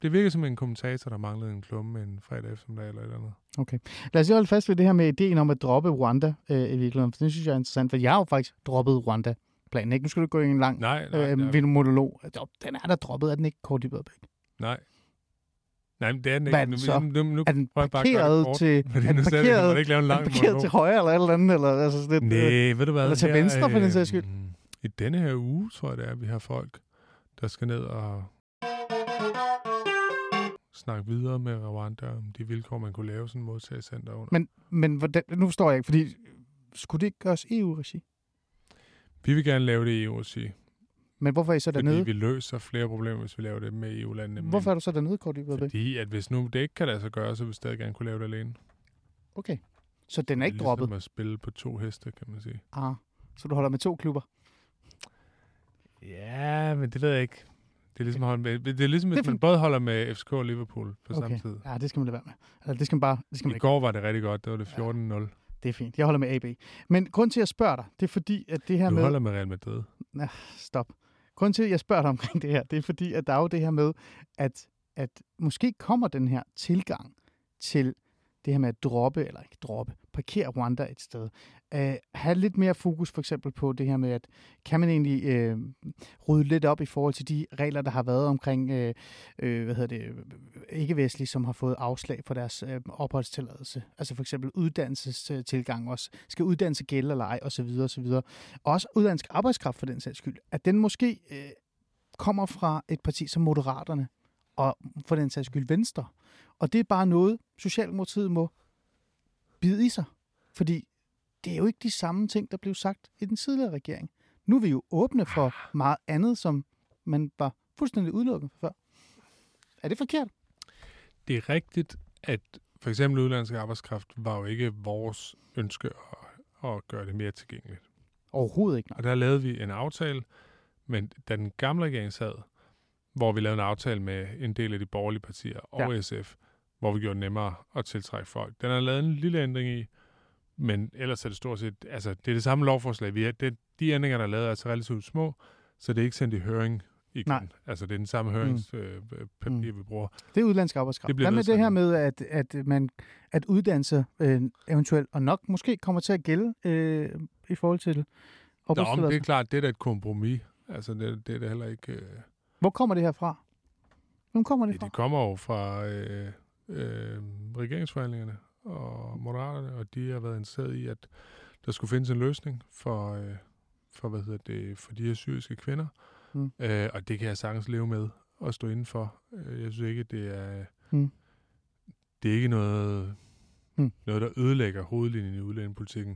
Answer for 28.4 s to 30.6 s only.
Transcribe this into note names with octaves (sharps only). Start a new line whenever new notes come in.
A#3
A3
A#3
G#3
B3
A3
G4
C5
G3